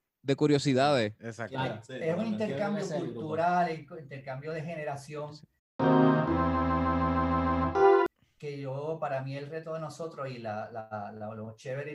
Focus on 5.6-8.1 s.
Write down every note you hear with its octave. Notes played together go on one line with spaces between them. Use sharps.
C3 D#3 A#3 C4 F#4 G6
E2 E3 C4
F4 G4 B4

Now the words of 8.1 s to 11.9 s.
que yo, para mí el reto de nosotros y la, la- la- lo chévere y